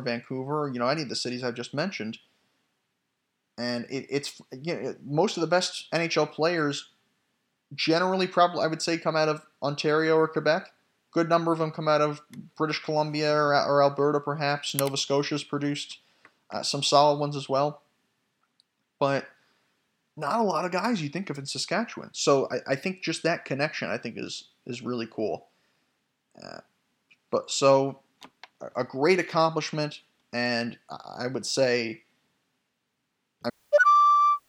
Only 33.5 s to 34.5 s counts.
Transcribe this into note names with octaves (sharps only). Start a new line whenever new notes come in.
D5
F#6
D6